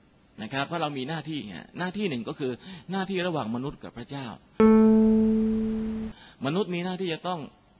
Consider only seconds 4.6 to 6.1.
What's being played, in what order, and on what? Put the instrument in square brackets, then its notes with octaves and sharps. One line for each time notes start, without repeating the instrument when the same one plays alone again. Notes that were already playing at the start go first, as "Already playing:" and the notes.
Already playing: [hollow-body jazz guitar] A3